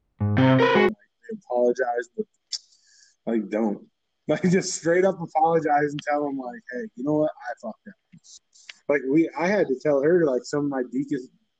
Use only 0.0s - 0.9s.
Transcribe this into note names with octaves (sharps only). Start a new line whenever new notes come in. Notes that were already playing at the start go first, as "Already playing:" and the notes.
G#2
C3 C4
A#4 B4
G#3 F#4 G#4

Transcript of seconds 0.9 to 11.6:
Like they apologize, but like don't. Like just straight up apologize and tell them like, hey, you know what, I fucked up. Like we, I had to tell her like some of my deepest,